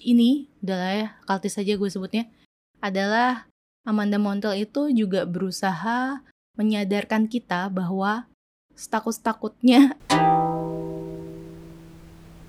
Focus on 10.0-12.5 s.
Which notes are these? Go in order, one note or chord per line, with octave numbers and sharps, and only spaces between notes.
E3 D#4 E4 G4 D#5 B5